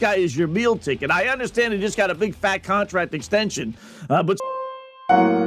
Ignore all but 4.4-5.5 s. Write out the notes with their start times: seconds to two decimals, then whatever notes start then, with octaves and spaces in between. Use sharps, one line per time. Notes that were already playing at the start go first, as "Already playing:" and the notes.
Already playing: C5
5.09 A2 F#3 A#3 F#5